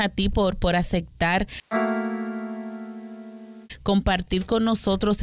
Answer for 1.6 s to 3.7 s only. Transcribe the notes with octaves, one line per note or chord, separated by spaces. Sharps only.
A3 A#3 E4 F#4 A#4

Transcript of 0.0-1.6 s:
a ti por, por aceptar